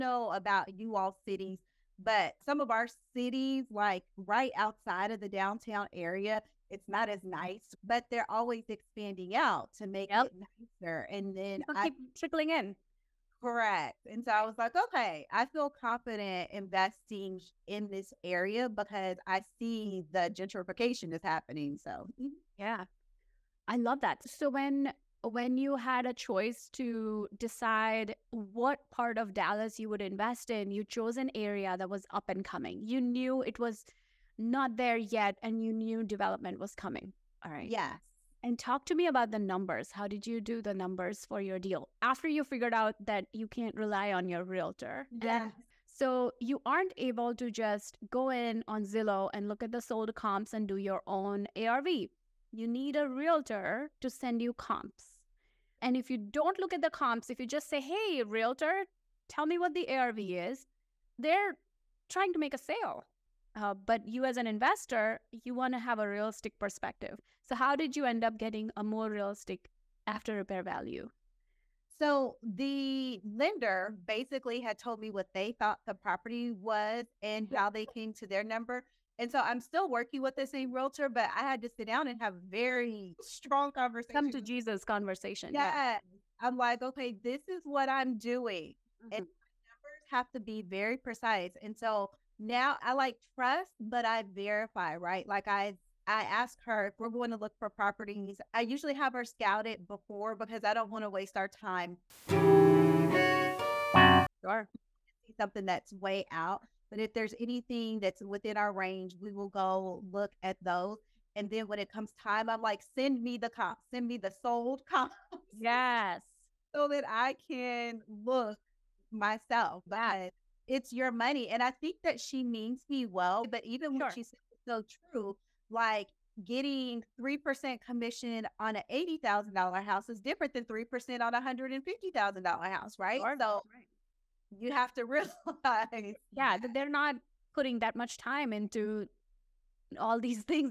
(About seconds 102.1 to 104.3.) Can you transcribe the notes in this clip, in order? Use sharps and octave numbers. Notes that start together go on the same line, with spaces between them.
G#2 C#3 E3 G4
F#4 C#5
A#4 D5
F#2 C3 F#4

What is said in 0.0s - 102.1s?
know about you all cities, but some of our cities, like right outside of the downtown area, it's not as mm-hmm. nice, but they're always expanding out to make yep. it nicer. And then I keep trickling in. Correct. And so I was like, okay, I feel confident investing in this area because I see the gentrification is happening. So, mm-hmm. yeah. I love that. So when when you had a choice to decide what part of Dallas you would invest in, you chose an area that was up and coming. You knew it was not there yet and you knew development was coming. All right. Yes. And talk to me about the numbers. How did you do the numbers for your deal after you figured out that you can't rely on your realtor? Yeah. So you aren't able to just go in on Zillow and look at the sold comps and do your own ARV. You need a realtor to send you comps. And if you don't look at the comps, if you just say, hey, realtor, tell me what the ARV is, they're trying to make a sale. Uh, but you, as an investor, you want to have a realistic perspective. So, how did you end up getting a more realistic after repair value? So the lender basically had told me what they thought the property was and how they came to their number. And so I'm still working with the same realtor, but I had to sit down and have very strong conversation. Come to Jesus conversation. Yeah. yeah. I'm like, okay, this is what I'm doing. Mm-hmm. And numbers have to be very precise. And so now I like trust, but I verify, right? Like I I ask her if we're going to look for properties. I usually have her scout it before because I don't want to waste our time.